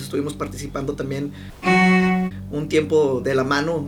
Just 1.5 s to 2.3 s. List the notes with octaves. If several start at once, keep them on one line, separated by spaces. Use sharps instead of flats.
F#3 F#4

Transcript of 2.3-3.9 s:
un tiempo de la mano.